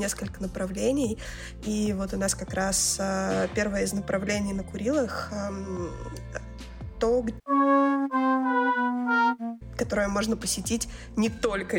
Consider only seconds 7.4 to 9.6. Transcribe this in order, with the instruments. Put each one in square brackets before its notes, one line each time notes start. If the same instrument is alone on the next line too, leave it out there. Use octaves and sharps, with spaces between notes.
[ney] C#4 [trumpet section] C#5
[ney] C4 [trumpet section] C5
[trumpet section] B4
[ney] B3
[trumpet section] A#4
[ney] A#3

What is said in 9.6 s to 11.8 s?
которое можно посетить не только